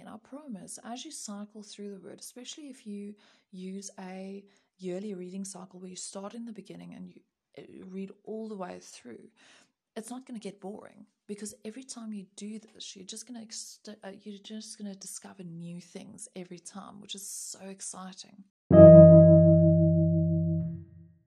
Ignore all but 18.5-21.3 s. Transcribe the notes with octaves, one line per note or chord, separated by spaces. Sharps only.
F#2 E3 E4 D#5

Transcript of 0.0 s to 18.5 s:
And I promise, as you cycle through the word, especially if you use a yearly reading cycle where you start in the beginning and you uh, read all the way through, it's not going to get boring because every time you do this, you're just going to uh, you're just going to discover new things every time, which is so exciting.